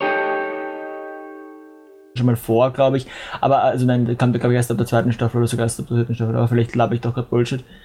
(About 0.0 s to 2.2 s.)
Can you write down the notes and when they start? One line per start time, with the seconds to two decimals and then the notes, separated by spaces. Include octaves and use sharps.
0.01 D#4 G4 A4 C#5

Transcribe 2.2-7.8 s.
schon mal vor, glaube ich. Aber also nein, da kommt glaube ich erst ab der zweiten Staffel oder sogar erst ab der dritten Staffel, aber vielleicht glaube ich doch gerade Bullshit